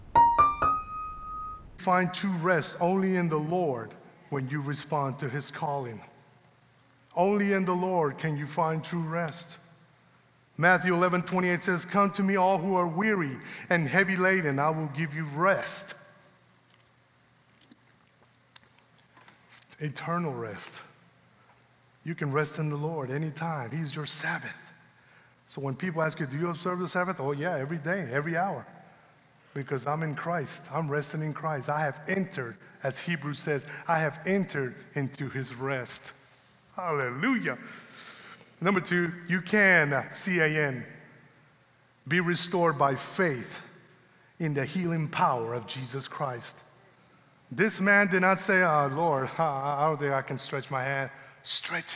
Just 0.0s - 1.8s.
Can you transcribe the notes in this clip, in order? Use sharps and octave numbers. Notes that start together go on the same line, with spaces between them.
A#5
D6
D#6